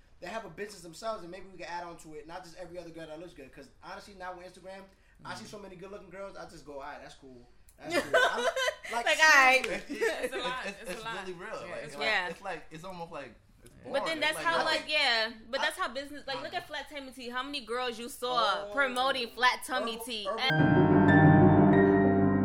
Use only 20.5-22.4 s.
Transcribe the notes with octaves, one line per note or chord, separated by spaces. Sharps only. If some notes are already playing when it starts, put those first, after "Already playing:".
Already playing: D#3 G6
G1
F#3
G2
D#3 A6
G1
F#3
G2
G3 A#6
G2
C4
D3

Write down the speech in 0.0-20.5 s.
They have a business themselves, and maybe we can add on to it. Not just every other girl that looks good. Because honestly, now with Instagram, I Mm. see so many good-looking girls. I just go, all right, that's cool. That's cool. I'm, like, Like, alright. seriously. It's a lot. It's, It's a lot. really real. Like, it's, Yeah. like, it's like it's almost like. It's But then It's that's how I like yeah, but that's how business like look at flat tummy tea. How many girls you saw Oh. promoting flat tummy Herbal- tea herbal tea.